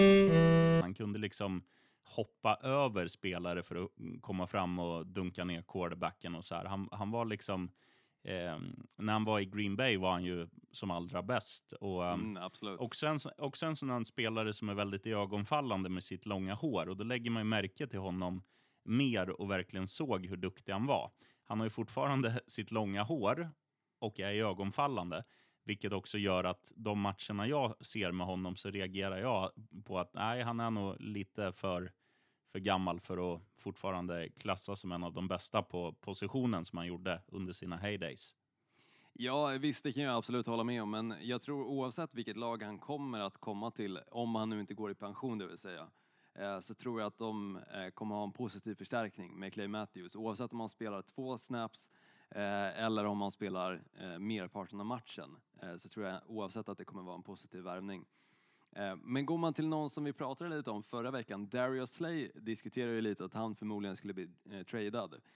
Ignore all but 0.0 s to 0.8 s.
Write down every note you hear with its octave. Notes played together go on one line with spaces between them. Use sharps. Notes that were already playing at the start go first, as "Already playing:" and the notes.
Already playing: G3
E3